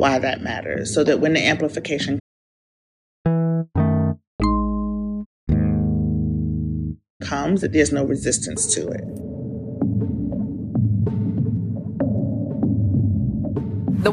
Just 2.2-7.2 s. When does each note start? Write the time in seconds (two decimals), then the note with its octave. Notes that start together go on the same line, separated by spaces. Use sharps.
3.26 E3
3.75 F#2 D#3 A3
4.40 A1 G#3 D#4 C6
5.49 D#2 G#2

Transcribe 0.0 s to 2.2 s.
why that matters so that when the amplification